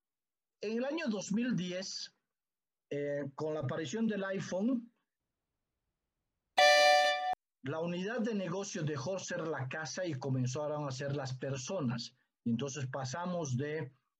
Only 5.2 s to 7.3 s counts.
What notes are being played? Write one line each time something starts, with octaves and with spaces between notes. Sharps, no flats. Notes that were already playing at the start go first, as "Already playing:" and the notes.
D5 F#5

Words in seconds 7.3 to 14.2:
la unidad de negocio dejó ser la casa y comenzaron a ser las personas. Y entonces pasamos de